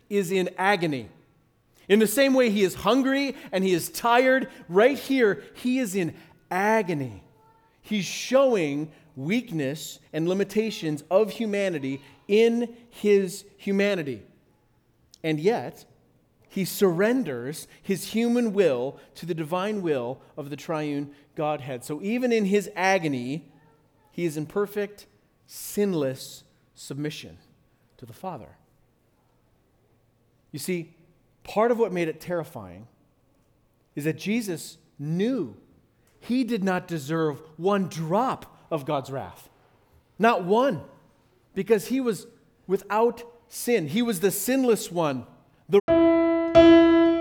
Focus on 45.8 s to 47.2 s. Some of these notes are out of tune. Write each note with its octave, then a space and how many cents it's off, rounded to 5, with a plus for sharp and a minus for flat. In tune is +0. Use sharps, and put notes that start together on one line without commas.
E4 +10
E4 +15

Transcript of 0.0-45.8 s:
is in agony. In the same way he is hungry and he is tired, right here, he is in agony. He's showing weakness and limitations of humanity in his humanity. And yet, he surrenders his human will to the divine will of the triune Godhead. So even in his agony, he is in perfect, sinless submission to the Father. You see, part of what made it terrifying is that Jesus knew he did not deserve one drop of God's wrath. Not one, because he was without sin. He was the sinless one the